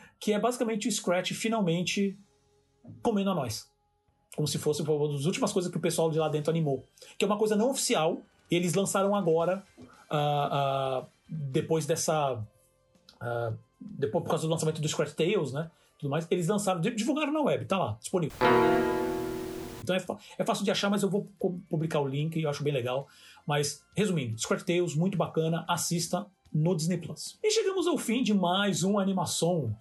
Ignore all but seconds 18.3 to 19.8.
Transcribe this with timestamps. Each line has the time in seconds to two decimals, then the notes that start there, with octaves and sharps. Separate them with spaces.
18.41 B2 E3 A#3